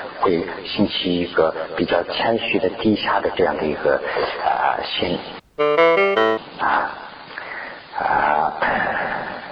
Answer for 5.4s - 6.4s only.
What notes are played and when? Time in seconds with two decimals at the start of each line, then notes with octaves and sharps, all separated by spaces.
5.59 D3
5.77 E3
5.96 G3
6.16 A2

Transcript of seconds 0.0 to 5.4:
会兴起一个比较谦虚的、低下的这样的一个啊心